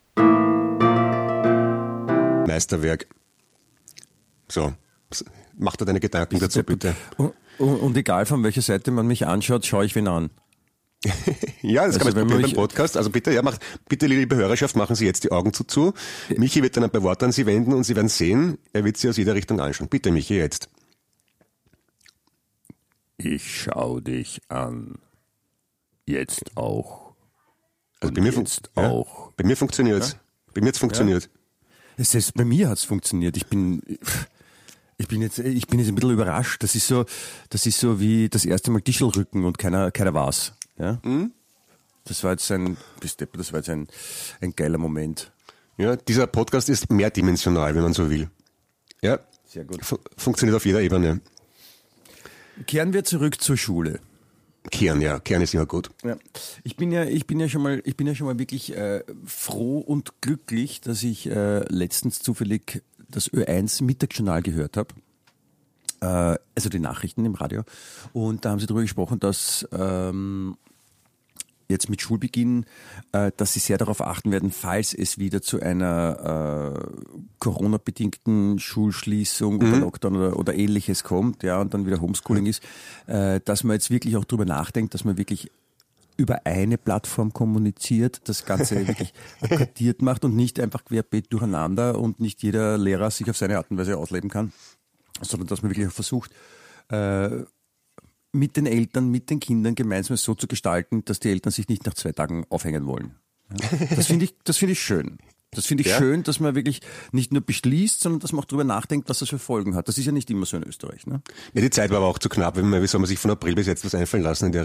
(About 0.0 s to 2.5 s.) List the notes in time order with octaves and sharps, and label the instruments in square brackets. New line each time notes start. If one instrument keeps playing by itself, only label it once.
[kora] A2 E3 A#3 E5
A#2 F3 A#3 D5
E5
D5
E5
A#2 F3 C4 D5
C3 E3 G3 C4